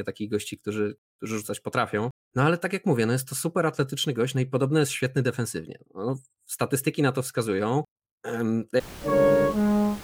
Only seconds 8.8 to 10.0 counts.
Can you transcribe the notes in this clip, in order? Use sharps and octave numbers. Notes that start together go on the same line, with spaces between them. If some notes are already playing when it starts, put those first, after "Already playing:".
C#2 D3 G3 A#4 C#5
G#3